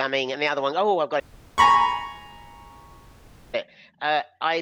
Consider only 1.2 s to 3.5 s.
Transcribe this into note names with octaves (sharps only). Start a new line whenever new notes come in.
G#5 A#5 B5 C#6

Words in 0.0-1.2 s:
something, and the other one, oh, I've got